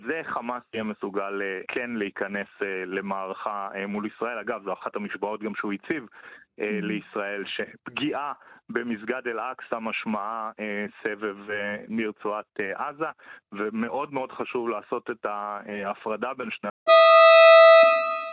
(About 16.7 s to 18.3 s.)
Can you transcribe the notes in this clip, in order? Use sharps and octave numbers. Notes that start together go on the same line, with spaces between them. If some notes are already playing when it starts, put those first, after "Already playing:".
E5 D#6 E6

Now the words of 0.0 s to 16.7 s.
זה חמאס יהיה מסוגל אה, כן להיכנס אה, למערכה אה, מול ישראל. אגב, זו אחת המשוואות גם שהוא הציב. אה, לישראל, שפגיעה במסגד אל-אקצא משמעה אה, סבב אה, מרצועת עזה, ומאוד מאוד חשוב לעשות את ההפרדה בין שני